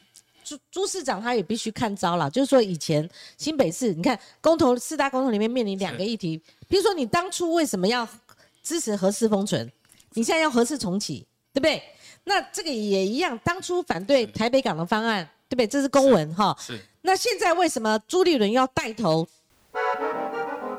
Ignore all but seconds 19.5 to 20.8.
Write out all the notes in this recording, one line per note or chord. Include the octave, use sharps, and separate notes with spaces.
A4 B4 C#5 F#5 B5 F6
C#4 D#4 A4 A#4
D#3 G3 A3 C4
G4 A#4 F6
C#4 D4 B4
G#3 B3 C4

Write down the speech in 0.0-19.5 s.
朱朱市长他也必须看招了，就是说以前新北市，你看公投四大公投里面面临两个议题，比如说你当初为什么要支持核四封存，你现在要核四重启，对不对？那这个也一样，当初反对台北港的方案，对不对？这是公文哈。是。那现在为什么朱立伦要带头